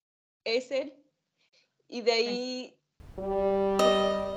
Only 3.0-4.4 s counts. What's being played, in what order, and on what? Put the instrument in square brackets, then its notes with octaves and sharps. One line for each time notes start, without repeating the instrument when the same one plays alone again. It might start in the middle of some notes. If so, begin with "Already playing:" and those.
[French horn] G3
[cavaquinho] D#5